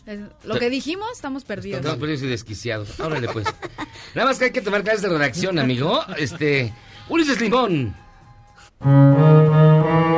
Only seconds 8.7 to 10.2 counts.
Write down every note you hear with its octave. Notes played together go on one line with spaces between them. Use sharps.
C#3
D#3
D#3
E3